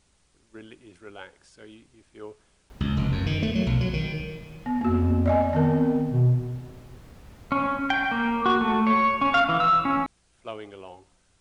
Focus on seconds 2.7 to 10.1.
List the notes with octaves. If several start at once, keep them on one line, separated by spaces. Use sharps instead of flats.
C#2
F1
F#2
D#3
A3
F#3
B1
F#3
D#3
B3
F2 A#3 F#4
D5 D#5 G#5
D#3 B3 C4 A#4
B2
C#4
G5
A#3
F#4
A3
C#5
C#4
F5
E3
E6
C#4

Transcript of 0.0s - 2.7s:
really is relaxed. So you, you feel